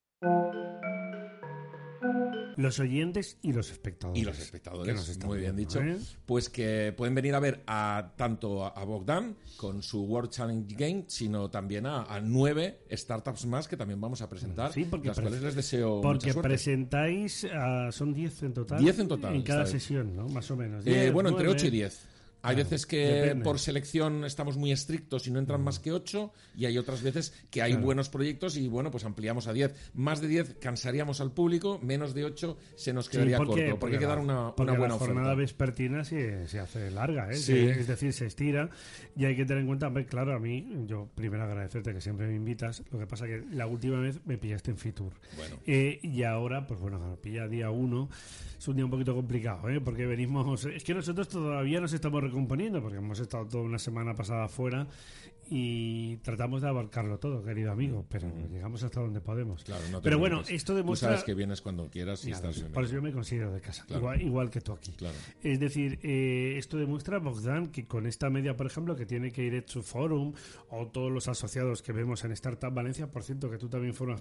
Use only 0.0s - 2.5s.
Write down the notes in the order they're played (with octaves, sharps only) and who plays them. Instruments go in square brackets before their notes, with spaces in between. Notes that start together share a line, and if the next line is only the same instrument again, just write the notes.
[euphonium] F3 [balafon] G#3
[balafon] A4
F#3
G#4
D3
D3
[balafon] G#3 [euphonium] B3
[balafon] A4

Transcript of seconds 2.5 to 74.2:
Los oyentes y los espectadores. Y los espectadores, muy bien dicho. ¿eh? Pues que pueden venir a ver a tanto a Bogdan con su World Challenge Game, sino también a, a nueve startups más que también vamos a presentar, sí, porque las cuales les deseo Porque presentáis, a, son 10 en total. 10 en total. En cada sesión. ¿no? Más o menos. 10, eh, bueno, 9, entre 8 y 10. Hay claro, veces que depende. por selección estamos muy estrictos y no entran mm. más que 8 y hay otras veces que hay claro. buenos proyectos y bueno, pues ampliamos a 10. Más de 10 cansaríamos al público, menos de 8 se nos quedaría sí, porque, corto, porque, porque hay que dar una, porque una buena la jornada oferta. vespertina se, se, hace larga, ¿eh? sí. es decir, se estira y hay que tener en cuenta, claro, a mí, yo primero agradecerte que siempre me invitas, lo que pasa que la última vez me pillaste en Fitur bueno. eh, y ahora, pues bueno, pilla día 1 es un día un poquito complicado, ¿eh? Porque venimos, es que nosotros todavía nos estamos recomponiendo, porque hemos estado toda una semana pasada fuera y tratamos de abarcarlo todo, querido amigo, pero llegamos hasta donde podemos. Claro, no te pero bueno, esto Tú demuestra... sabes que vienes cuando quieras y Nada, estás por eso yo me considero de casa, Claro. igual, igual que tú aquí. Claro. Es decir, eh, esto demuestra, Bogdan, que con esta media, por ejemplo, que tiene que ir Etsu Forum o todos los asociados que vemos en Startup Valencia, por cierto, que tú también formas